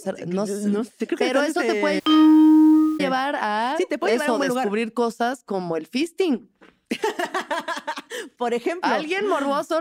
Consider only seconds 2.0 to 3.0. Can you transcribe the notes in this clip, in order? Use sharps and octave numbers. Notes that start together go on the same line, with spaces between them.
D#4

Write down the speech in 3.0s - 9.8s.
llevar a Sí, te puede llevar a eso, buen lugar. descubrir cosas como el fisting. Por ejemplo, Alguien morboso